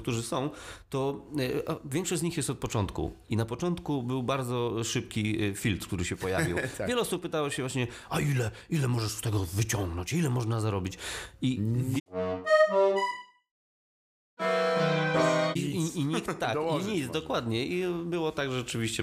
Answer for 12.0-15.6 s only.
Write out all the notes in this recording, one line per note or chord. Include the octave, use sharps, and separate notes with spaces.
F#2
D#5
G3
B5
E3 F#3 A#3 E4 B4 G5
D#3 F#3 C5
C3 E3 D#4 C5 D#5 C#6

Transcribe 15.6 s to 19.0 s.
i, i nikt tak, i nic, można. Dokładnie. I było tak, że rzeczywiście